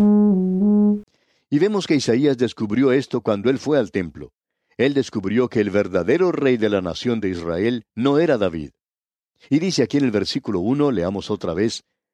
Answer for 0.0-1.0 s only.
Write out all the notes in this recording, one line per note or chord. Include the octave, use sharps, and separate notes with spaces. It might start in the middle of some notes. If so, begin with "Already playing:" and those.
Already playing: G#3
F#3
G#3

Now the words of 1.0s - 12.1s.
Y vemos que Isaías descubrió esto cuando él fue al templo. Él descubrió que el verdadero rey de la nación de Israel no era David. Y dice aquí en el versículo 1, leamos otra vez,